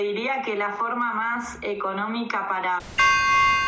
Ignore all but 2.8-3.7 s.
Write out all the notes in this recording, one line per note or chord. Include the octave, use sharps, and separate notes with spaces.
C#6 G6 C7 F7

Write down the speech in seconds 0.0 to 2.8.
diría que la forma más económica para